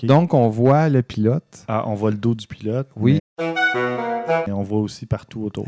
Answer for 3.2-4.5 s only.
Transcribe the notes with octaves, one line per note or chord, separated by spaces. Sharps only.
E3
F#5
B2
A#3
E3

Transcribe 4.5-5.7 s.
mais on voit aussi partout autour.